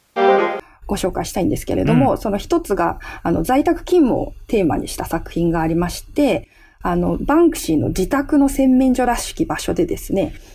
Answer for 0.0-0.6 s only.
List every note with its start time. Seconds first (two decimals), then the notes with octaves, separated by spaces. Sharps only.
0.17 G3 A#3 G4
0.28 G#3 C4
0.38 F3 G#3